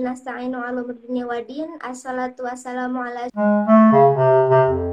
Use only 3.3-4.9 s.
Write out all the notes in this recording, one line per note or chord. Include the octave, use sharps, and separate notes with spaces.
G#3
A3
C#3
C3
C3
F2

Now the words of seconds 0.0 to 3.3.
nasta'inu 'ala dunya waddin. Assalatu wassalamu ala